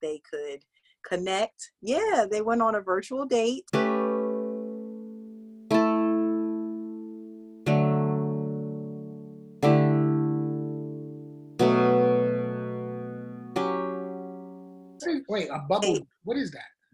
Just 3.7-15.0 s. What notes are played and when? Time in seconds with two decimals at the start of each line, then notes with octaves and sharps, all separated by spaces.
3.73 A3 C#4 G4 B4
5.71 A3 E4 A4
7.66 D3 F#3 A3
9.63 D3 A3 E4 G4
11.59 B2 F#3 A3
13.56 F#3 C#4 G4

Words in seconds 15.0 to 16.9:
Wait, wait, a bubble. What is that?